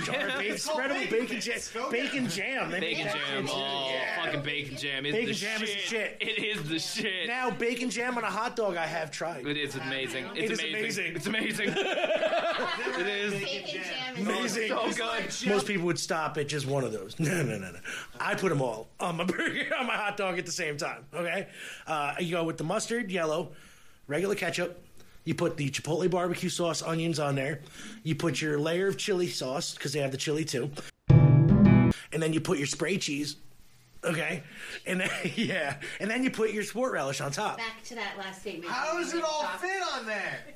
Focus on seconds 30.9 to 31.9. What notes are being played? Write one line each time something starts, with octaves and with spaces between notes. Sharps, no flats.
B2 D3 E3
B1 G3 G#3
G2 B2 E3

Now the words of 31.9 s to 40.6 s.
and then you put your spray cheese. Okay, and then yeah, and then you put your sport relish on top. Back to that last statement. How does it all fit on there?